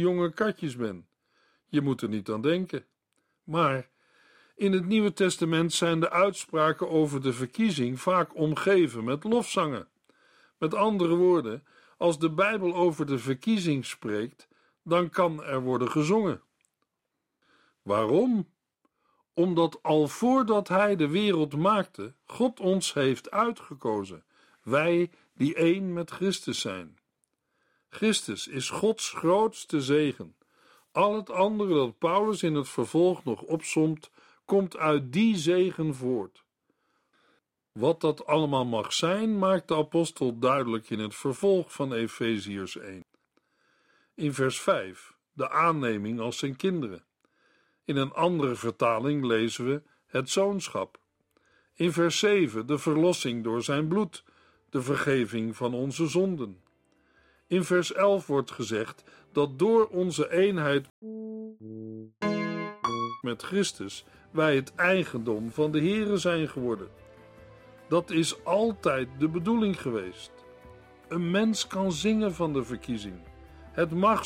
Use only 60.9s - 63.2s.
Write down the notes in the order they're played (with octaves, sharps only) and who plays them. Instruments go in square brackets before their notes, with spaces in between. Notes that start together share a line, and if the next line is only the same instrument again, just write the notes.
[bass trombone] A3
A2
[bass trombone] E3 [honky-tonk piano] G#3
[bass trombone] A#2 [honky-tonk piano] C#6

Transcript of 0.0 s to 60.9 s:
jonge katjes bent. Je moet er niet aan denken. Maar in het Nieuwe Testament zijn de uitspraken over de verkiezing vaak omgeven met lofzangen. Met andere woorden, als de Bijbel over de verkiezing spreekt, dan kan er worden gezongen. Waarom? Omdat al voordat Hij de wereld maakte, God ons heeft uitgekozen, wij die één met Christus zijn. Christus is Gods grootste zegen. Al het andere dat Paulus in het vervolg nog opsomt, komt uit die zegen voort. Wat dat allemaal mag zijn, maakt de apostel duidelijk in het vervolg van Efeziërs 1. In vers 5 de aanneming als zijn kinderen. In een andere vertaling lezen we het zoonschap. In vers 7 de verlossing door zijn bloed, de vergeving van onze zonden. In vers 11 wordt gezegd dat door onze eenheid